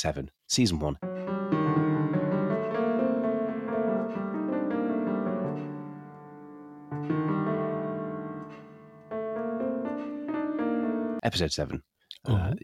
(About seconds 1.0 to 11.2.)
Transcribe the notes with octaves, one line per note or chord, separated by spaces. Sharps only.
F#3
G3
D#3
D3
D#3
D3
F#3
G3
A3
A3
A#3
C4
A3
A3
A#3
A3
G3
A3
G3
D#4
C4
D4
A#3
A3
G3
F#3
D3
D3
D#3
G3
A3
A3
A#3
C4
D4
D#4
D4
A#3
A3